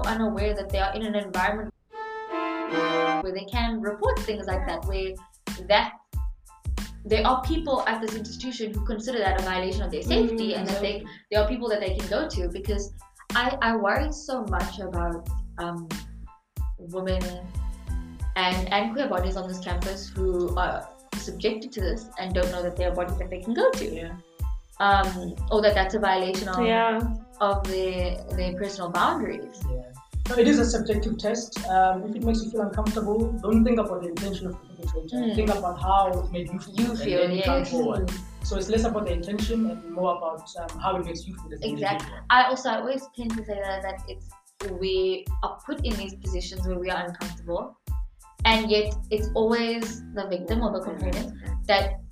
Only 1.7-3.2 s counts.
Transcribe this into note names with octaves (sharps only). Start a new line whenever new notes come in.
A4
E4 F4 A4
E3 D#4 G5 C6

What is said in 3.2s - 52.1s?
where they can report things like that, where that there are people at this institution who consider that a violation of their safety, mm-hmm. and that they there are people that they can go to because I I worry so much about um, women and and queer bodies on this campus who are subjected to this and don't know that there are bodies that they can go to. Yeah. Um, or that that's a violation of yeah of the the personal boundaries. Yeah. No, it is a subjective test. Um, if it makes you feel uncomfortable, don't think about the intention of the perpetrator. Mm. Think about how it made you feel. You feel, and yes. come forward. So it's less about the intention and more about um, how it makes you feel. exactly. I also I always tend to say that, that it's we are put in these positions where we are uncomfortable, and yet it's always the victim or the complainant that